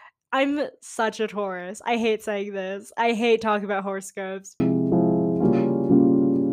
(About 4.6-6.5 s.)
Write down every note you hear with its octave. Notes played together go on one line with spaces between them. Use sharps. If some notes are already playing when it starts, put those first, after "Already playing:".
Already playing: C3 F3 G#3 E4
C3 F3 G#3 E4
C#3 G3 A#3 C#4 F4
C#3 G3 A#3 C#4 F4